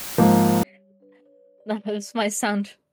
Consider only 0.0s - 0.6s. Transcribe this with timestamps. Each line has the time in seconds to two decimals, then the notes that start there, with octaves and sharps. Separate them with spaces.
0.18 G#2 F3 A#3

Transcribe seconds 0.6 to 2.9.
This might sound